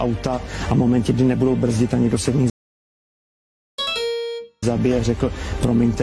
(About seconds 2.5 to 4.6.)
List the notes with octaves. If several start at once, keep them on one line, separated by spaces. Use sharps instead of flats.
C#5
E5
A#4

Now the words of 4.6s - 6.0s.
zabije, řekl, promiňte,